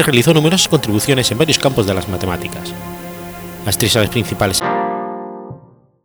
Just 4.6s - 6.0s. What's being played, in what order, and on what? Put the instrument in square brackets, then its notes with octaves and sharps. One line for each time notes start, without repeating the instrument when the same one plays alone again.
[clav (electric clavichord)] F3 G3 A#3 D4